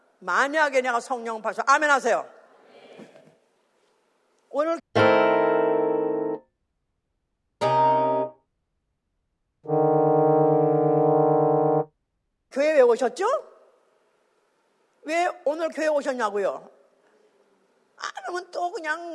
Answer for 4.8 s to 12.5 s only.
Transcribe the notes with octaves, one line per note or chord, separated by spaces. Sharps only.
D#3 A3 C4 E4 A#4
C3 C#4 D#4 A#4
D3 D#3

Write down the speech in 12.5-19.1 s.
교회 왜 오셨죠? 왜 오늘 교회 오셨냐고요? 아니면 또 그냥